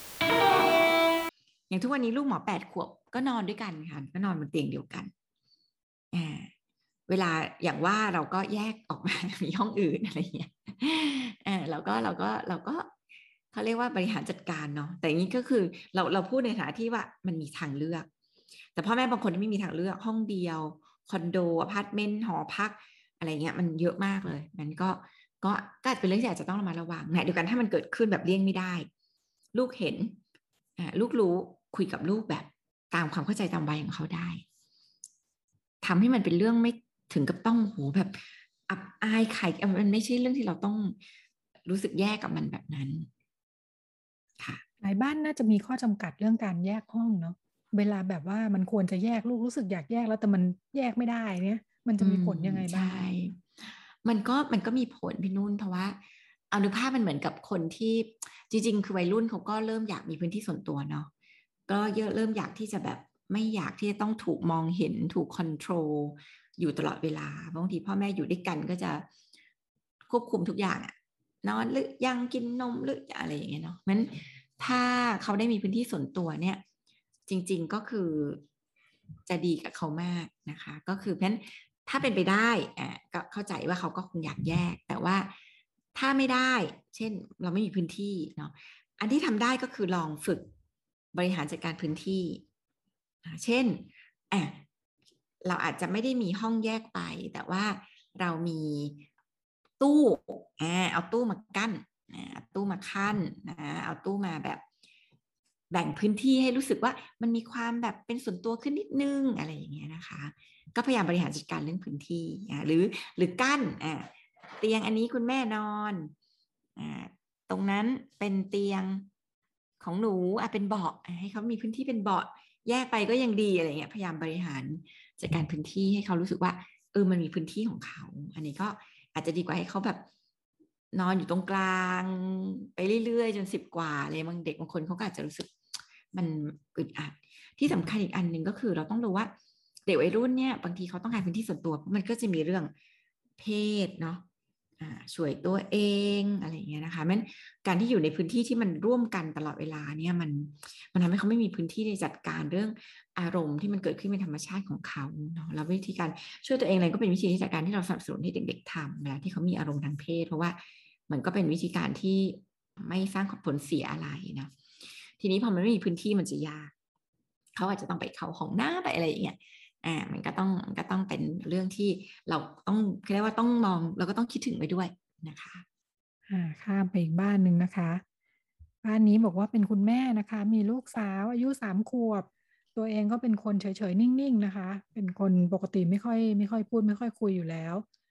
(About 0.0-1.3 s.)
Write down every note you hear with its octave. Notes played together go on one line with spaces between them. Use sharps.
E4
A#4
G4
F#4
E4